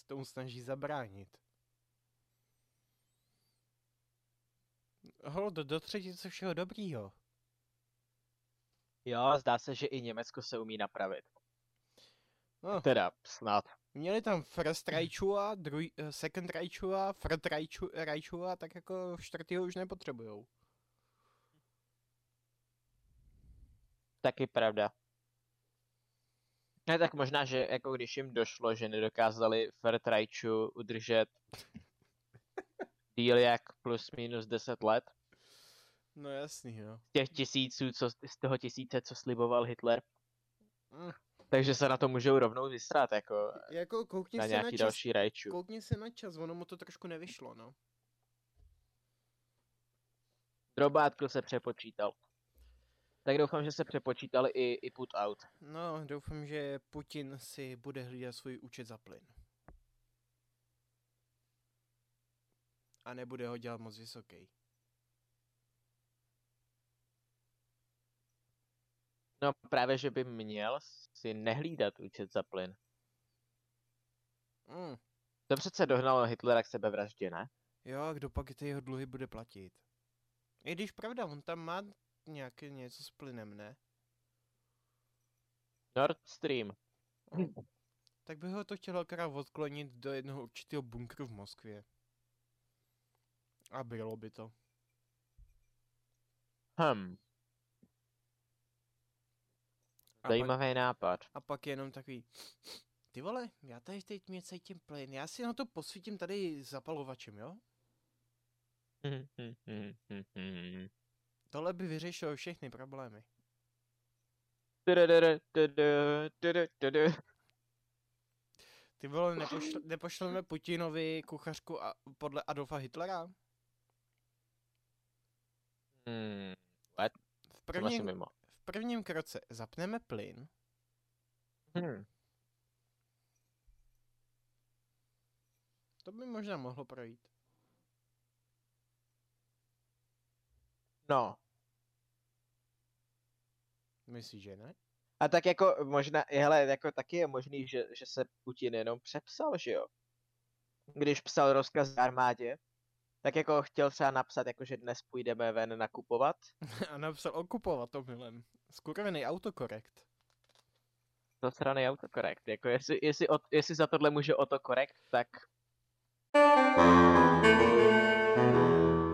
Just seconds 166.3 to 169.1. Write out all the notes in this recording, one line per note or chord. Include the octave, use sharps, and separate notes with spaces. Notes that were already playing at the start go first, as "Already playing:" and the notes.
D4
C4
F2
E2
A3
A#2
A3
B2
E2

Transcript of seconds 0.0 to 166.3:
tomu snaží zabránit. Hold, do třetice všeho dobrýho. Jo, zdá se, že i Německo se umí napravit. No, Teda, snad. měli tam first Raichua, druhý, eh, second Raichua, third Raichua, tak jako čtvrtýho už nepotřebujou. taky pravda. Ne, tak možná, že jako když jim došlo, že nedokázali Fertrajču udržet díl jak plus minus 10 let, No jasný, jo. z těch tisíců, co, z toho tisíce, co sliboval Hitler, Mm. takže se na to můžou rovnou vysrat, jako Jako koukni na se na nějaký čas, další rajču. koukni se na čas, ono mu to trošku nevyšlo, no. Drobátko se přepočítal. Tak doufám, že se přepočítal i, i put out. No, doufám, že Putin si bude hlídat svůj účet za plyn. A nebude ho dělat moc vysoký. No právě, že by měl si nehlídat účet za plyn. Mm. To přece dohnalo Hitlera k sebevraždě, ne? Jo, a kdo pak ty jeho dluhy bude platit? I když pravda, on tam má nějaké něco s plynem, ne? Nord Stream. Tak by ho to chtělo akorát odklonit do jednoho určitého bunkru v Moskvě. A bylo by to. Hm, A zajímavý nápad. Pak, a pak jenom takový, ty vole, já tady teď mě cítím plyn, já si na to posvítím tady zapalovačem, jo? Hm, hm, hm. Tohle by vyřešilo všechny problémy. Ty vole, nepošl, nepošleme Putinovi kuchařku a, podle Adolfa Hitlera? Hmm, V jsem asi prvním, mimo. V prvním kroce zapneme plyn, Hm. to by možná mohlo projít. No, Myslíš, že ne? a tak jako možná, hele, jako taky je možný, že, že se Putin jenom přepsal, že jo? Když psal rozkaz armádě, tak jako chtěl třeba napsat, jako že dnes půjdeme ven nakupovat. A napsal okupovat to milem. Skurvený autokorekt. To strany autokorekt. Jako jestli, jestli, od, jestli za tohle může autokorekt, tak